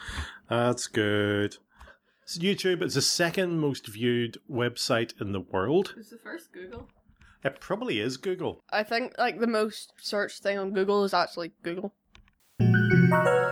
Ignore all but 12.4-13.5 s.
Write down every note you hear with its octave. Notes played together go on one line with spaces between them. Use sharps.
A#2 F3 G#3 F#4
F#6 G6
C3 F3 F#4 C#7
D#5 A#5 C#6 E6 F#6
B4 C#5 F#5 E6 F6 G#6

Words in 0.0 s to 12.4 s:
That's good. So YouTube is the second most viewed website in the world. Was the first Google? It probably is Google. I think like the most searched thing on Google is actually Google.